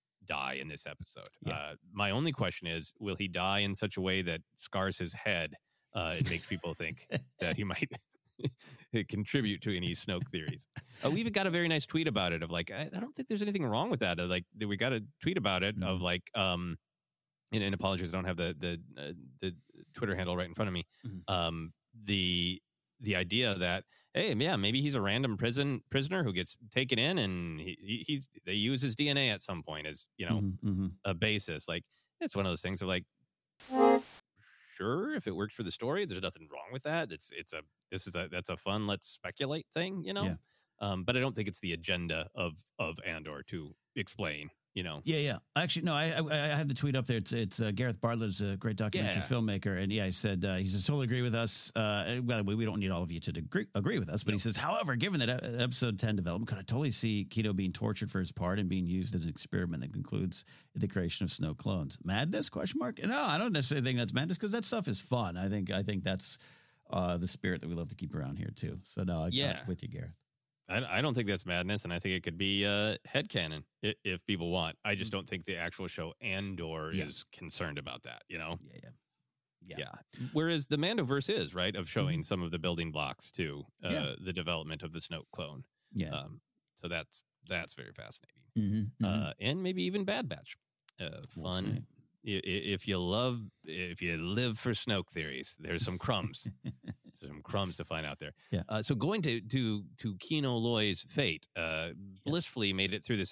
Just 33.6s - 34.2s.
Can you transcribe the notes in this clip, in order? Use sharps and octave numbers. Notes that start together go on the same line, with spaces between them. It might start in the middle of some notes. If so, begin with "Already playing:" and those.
A#3 C4 G#4